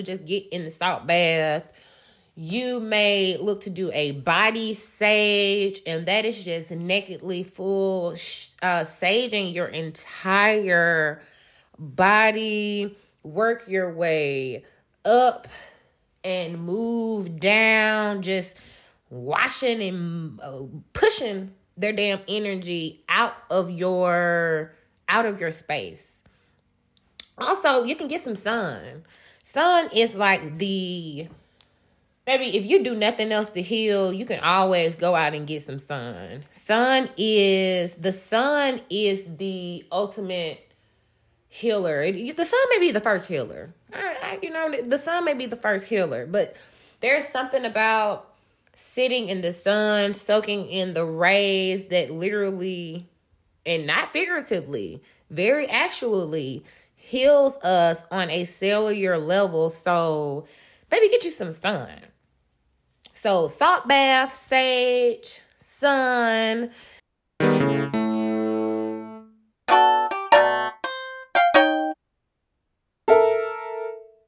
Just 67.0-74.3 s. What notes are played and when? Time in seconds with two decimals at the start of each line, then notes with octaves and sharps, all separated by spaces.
67.40 G#2 D#3 G3 B3
67.60 A2 C#3
67.94 A2 A3
69.68 B3 D4 F#4 A4
70.11 G4
70.32 B2 A3 D5 A#5
70.84 C5
71.35 F5 G5
71.54 D#4 C#5 G5
73.08 A4 A#4 E5